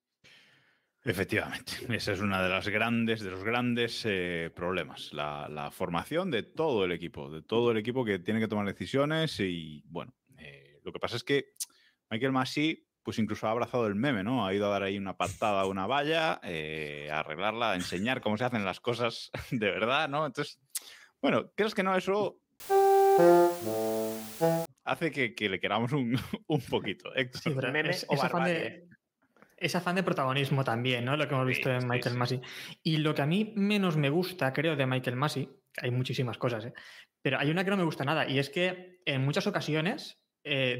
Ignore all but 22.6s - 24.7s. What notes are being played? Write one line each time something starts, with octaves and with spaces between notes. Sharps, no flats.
G4
F3
A2
E3